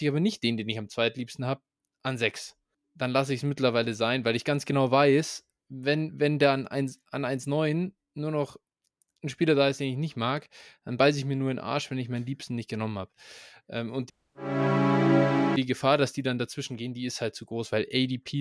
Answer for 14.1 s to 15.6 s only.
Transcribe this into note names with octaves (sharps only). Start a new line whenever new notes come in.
C#3 G3 C#4 E4